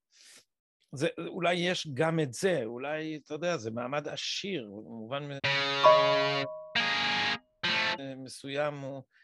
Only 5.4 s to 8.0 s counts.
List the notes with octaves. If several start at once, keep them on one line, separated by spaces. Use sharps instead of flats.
C#3
D#5 B5 C#6
A#3 G#4
F3 A3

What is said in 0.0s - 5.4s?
זה, אולי יש גם את זה, אולי, אתה יודע, זה מעמד עשיר, במובן